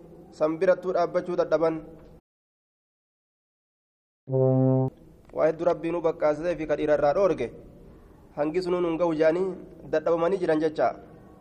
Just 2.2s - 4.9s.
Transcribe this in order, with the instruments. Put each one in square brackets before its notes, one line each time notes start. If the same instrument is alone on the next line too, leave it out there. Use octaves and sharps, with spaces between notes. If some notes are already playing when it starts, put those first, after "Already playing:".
[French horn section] C3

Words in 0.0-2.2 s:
سنبرت أبجو دبن